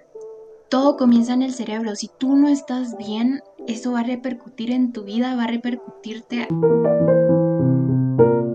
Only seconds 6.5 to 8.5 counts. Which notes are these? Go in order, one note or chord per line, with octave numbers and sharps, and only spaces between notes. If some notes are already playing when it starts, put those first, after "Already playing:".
Already playing: E3
A#4
A#3
D5
E3
C5
E3
C3
C3
A#2 A#4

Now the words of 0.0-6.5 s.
todo comienza en el cerebro. Si tú no estás bien, eso va a repercutir en tu vida, va a repercutirte